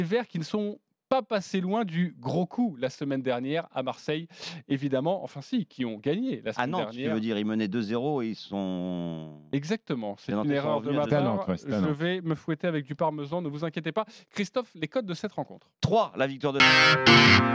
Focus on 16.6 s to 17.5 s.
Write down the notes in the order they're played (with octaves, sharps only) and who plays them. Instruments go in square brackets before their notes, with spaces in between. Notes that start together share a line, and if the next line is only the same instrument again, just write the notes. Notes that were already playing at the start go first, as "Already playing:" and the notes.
Already playing: [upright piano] C3 [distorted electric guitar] D#3
[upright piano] A#2 [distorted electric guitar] D3
[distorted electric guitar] D3
G2